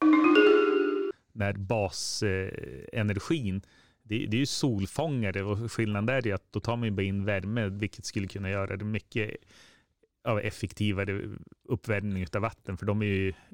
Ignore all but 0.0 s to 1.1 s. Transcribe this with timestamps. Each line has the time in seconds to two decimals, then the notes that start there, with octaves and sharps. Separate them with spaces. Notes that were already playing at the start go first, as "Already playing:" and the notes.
0.02 D#4
0.13 D4
0.24 F4
0.35 G#4
0.47 G4